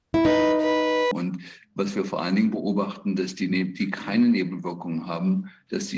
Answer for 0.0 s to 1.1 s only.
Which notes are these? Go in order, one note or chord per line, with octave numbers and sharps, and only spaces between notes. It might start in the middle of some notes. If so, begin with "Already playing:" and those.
E4
D#4 B4
B4